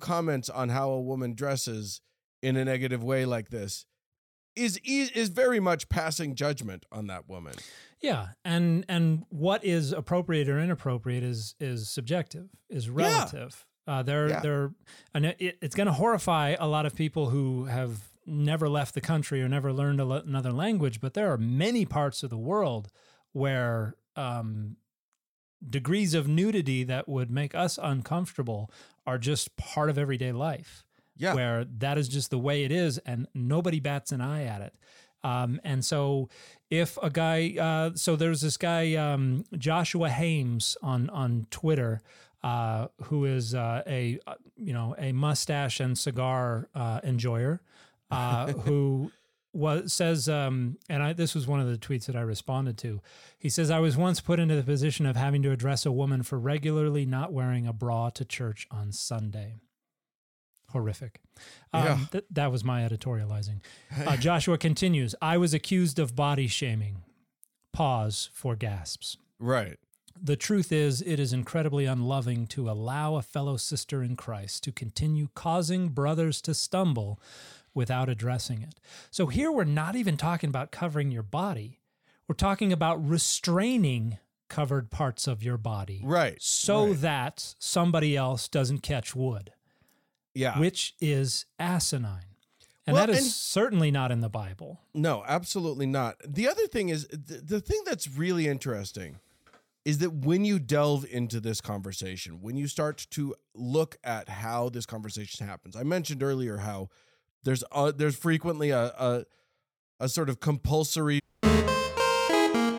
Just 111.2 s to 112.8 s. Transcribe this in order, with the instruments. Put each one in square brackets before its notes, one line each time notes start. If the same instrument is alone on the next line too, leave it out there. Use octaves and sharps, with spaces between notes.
[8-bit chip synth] D#2 G#3 A3
C5
A#4 C5
E4 G#4
A#3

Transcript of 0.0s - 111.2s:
comments on how a woman dresses in a negative way like this is is, very much passing judgment on that woman. Yeah, and and what is appropriate or inappropriate is is subjective, is relative. Uh, they're Yeah. they're and it, it's going to horrify a lot of people who have never left the country or never learned a, another language. But there are many parts of the world where um, degrees of nudity that would make us uncomfortable are just part of everyday life Yeah. where that is just the way it is and nobody bats an eye at it. Um, and so if a guy, uh, so there's this guy, um, Joshua Hames on, on Twitter, uh, who is, uh, a, uh, you know, a mustache and cigar, uh, enjoyer, uh, who was says, um, and I, this was one of the tweets that I responded to. He says, I was once put into the position of having to address a woman for regularly not wearing a bra to church on Sunday horrific. Um, Yeah. th- that was my editorializing. Uh, Joshua continues I was accused of body shaming. Pause for gasps. Right. The truth is, it is incredibly unloving to allow a fellow sister in Christ to continue causing brothers to stumble without addressing it. So here we're not even talking about covering your body, we're talking about restraining covered parts of your body. Right. So Right. that somebody else doesn't catch wood Yeah. which is asinine. And Well, that is and- certainly not in the Bible. No, absolutely not. The other thing is the, the thing that's really interesting is that when you delve into this conversation, when you start to look at how this conversation happens, I mentioned earlier how there's uh, there's frequently a, a a sort of compulsory